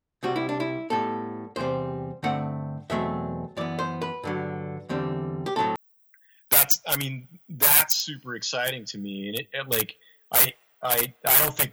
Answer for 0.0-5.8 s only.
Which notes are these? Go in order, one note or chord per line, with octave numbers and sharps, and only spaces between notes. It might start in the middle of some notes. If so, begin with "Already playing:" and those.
C2 C3 G3 F#4
E4
D4
E4
A2 G3 B3 A4
E2 C3 G3 C4 C5
G2 D3 A3 C4 F#5
E2 B2 F#3 A3 C4 E5
F#2 E3 B3 D5
C5
B4
G2 D3 F#3
E2 D3 G3 C4
G4
A2 F#3 A3 C4 A4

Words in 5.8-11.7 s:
that's, I mean, that's super exciting to me, and it, it, like I, I, I don't think